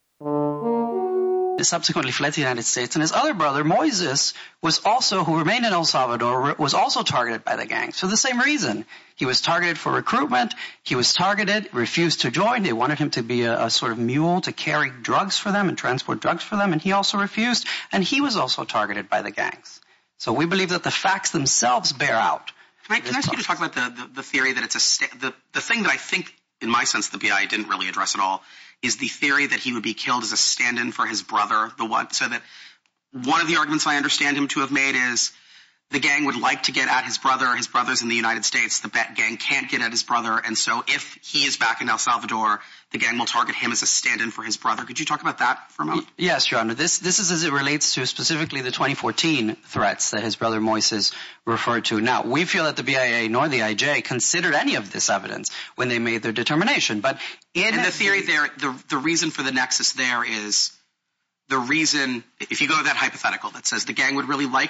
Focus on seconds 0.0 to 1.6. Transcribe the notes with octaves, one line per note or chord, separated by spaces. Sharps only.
D3
A#3
F#4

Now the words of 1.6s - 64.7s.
subsequently fled to the United States, and his other brother, Moises, was also, who remained in El Salvador, was also targeted by the gangs For the same reason. He was targeted for recruitment. He was targeted, refused to join. They wanted him to be a sort of mule to carry drugs for them and transport drugs for them, and he also refused. And he was also targeted by the gangs. So we believe that the facts themselves bear out. Can I ask you to talk about the theory that it's a, the thing that I think, in my sense, the BIA didn't really address at all, is the theory that he would be killed as a stand-in for his brother. So that one of the arguments I understand him to have made is the gang would like to get at his brother. His brother's in the United States. The gang can't get at his brother. And so if he is back in El Salvador, the gang will target him as a stand-in for his brother. Could you talk about that for a moment? Yes, Your Honor. This this is as it relates to specifically the 2014 threats that his brother Moises referred to. Now, we feel that the BIA nor the IJ considered any of this evidence when they made their determination. But in the theory there, the the reason for the nexus there is the reason, if you go to that hypothetical that says the gang would really like